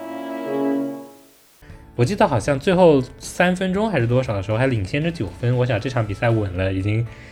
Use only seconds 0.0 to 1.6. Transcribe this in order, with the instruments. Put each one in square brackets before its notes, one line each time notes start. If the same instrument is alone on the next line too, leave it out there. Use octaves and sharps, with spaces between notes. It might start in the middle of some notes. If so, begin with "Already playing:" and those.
Already playing: [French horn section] A#2 A#3 C#4 E4
[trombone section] C#3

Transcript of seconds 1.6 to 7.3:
我记得好像最后三分钟还是多少的时候还领先着九分，我想这场比赛稳了，已经